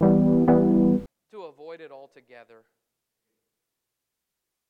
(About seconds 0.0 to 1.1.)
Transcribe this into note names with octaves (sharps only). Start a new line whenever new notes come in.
E3 G3 B3
E3 G3 B3